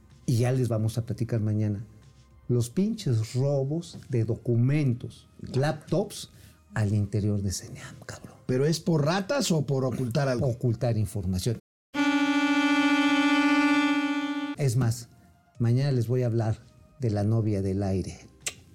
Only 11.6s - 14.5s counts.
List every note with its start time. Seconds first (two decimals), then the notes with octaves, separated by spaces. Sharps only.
11.96 C#4 D4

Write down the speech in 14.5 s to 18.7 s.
Es más, mañana les voy a hablar de la novia del aire.